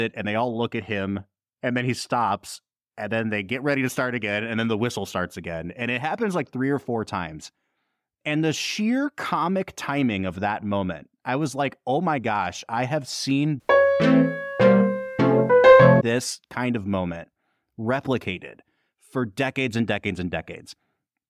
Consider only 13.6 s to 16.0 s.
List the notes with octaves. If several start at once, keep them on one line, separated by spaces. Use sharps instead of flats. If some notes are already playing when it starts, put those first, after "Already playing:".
C#5
E3 A3 C4
B2 G3 A#3 C5
C3 F3 A3 C#4
B4
C5
C3 F3 A3 C#5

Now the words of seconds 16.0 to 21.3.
this kind of moment replicated for decades and decades and decades.